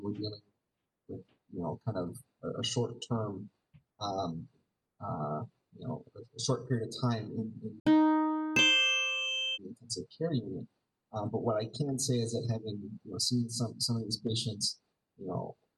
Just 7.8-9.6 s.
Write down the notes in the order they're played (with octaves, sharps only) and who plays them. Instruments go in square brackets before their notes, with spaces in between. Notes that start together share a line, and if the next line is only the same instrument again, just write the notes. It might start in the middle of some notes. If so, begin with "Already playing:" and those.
[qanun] D#4
[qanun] C5 D6 [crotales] E7 G7